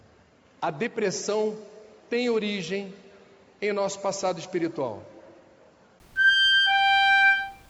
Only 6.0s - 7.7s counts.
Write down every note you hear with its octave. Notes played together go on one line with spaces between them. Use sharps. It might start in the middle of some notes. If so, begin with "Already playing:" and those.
G6
G5